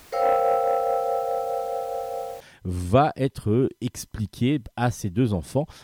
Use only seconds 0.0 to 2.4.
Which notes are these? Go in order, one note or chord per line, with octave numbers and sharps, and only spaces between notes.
A#4 C5 C#5 F5 G5 E6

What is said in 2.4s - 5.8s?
va être expliqué à ces deux enfants